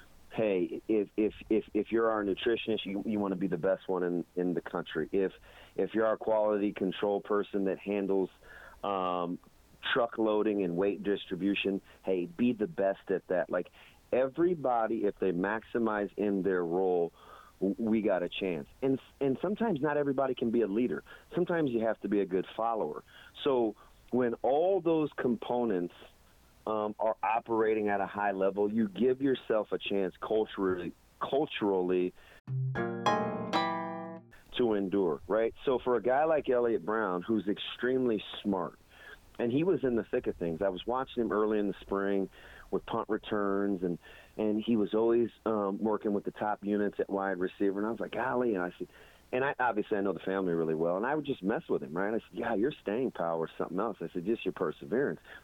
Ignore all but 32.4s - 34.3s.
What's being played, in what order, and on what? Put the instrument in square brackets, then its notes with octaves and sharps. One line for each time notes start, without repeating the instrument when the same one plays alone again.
[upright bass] C3
[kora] A#2 F5 G5 [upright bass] F#3 [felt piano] G#6
[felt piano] E1 A3 C6 [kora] G4 D#5 F5 [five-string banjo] G#5
[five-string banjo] E3 B5 [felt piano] G5 D6